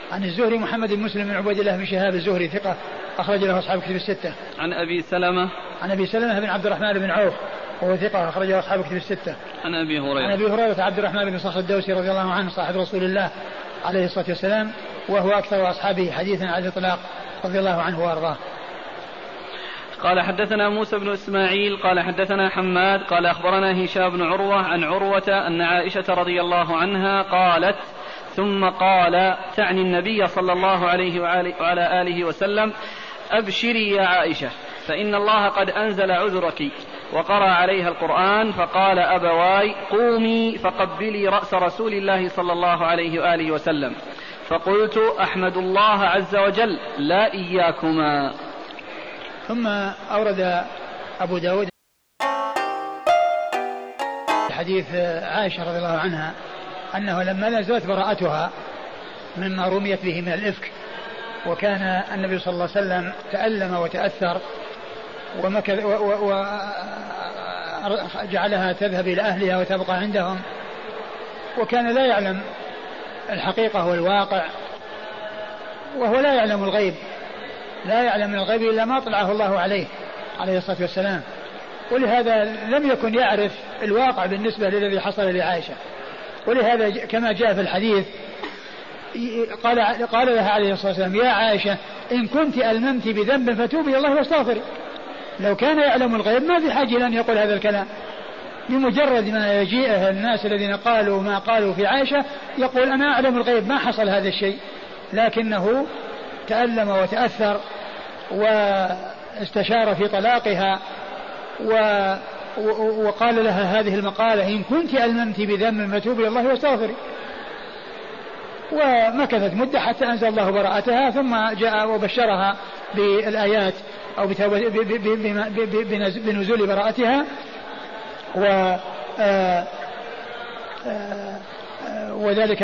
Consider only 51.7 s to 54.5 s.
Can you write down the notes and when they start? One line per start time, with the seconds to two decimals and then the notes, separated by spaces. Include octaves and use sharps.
52.20 A3 C4 C#4
52.56 D#3 C4 G4
53.07 D#5 F5
53.53 B3 G4
53.99 C#4 A#4
54.28 A3 D#4 G#4 B4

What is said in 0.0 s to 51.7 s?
عن الزهري محمد بن مسلم بن عبيد الله بن شهاب الزهري ثقة أخرج له أصحاب كتب الستة. عن أبي سلمة عن أبي سلمة بن عبد الرحمن بن عوف وهو ثقة أخرجه أصحاب كتب الستة. عن أبي هريرة. عن أبي هريرة عبد الرحمن بن صخر الدوسي رضي الله عنه صاحب رسول الله عليه الصلاة والسلام وهو أكثر أصحابه حديثا على الإطلاق رضي الله عنه وأرضاه. قال حدثنا موسى بن إسماعيل قال حدثنا حماد قال أخبرنا هشام بن عروة عن عروة أن عائشة رضي الله عنها قالت ثم قال تعني النبي صلى الله عليه وعلى آله وسلم أبشري يا عائشة فإن الله قد أنزل عذرك وقرأ عليها القرآن فقال أبواي قومي فقبلي رأس رسول الله صلى الله عليه وآله وسلم فقلت أحمد الله عز وجل لا إياكما ثم أورد أبو داود